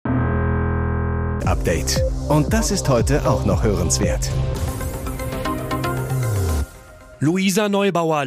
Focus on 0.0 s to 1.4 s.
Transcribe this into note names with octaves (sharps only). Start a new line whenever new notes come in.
E1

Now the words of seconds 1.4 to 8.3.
Update. Und das ist heute auch noch hörenswert. Luisa Neubauer